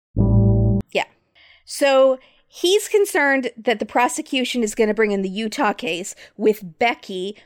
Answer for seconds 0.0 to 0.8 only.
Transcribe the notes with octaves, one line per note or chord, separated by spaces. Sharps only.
A1 A2 G3